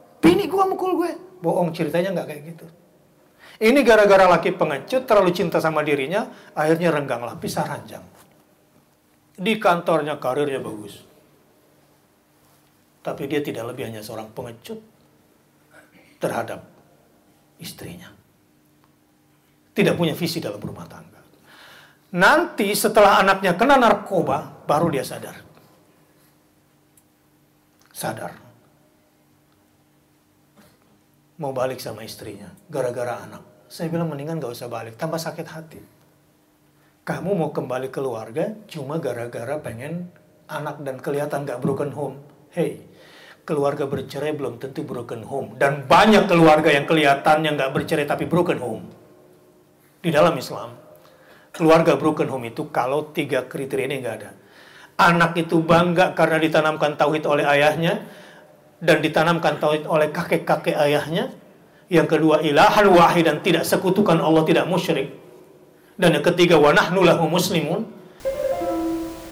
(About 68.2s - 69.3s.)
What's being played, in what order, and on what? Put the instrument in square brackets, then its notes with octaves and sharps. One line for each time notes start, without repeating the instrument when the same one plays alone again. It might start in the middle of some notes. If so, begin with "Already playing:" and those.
[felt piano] C5
D5
C5
F5
E4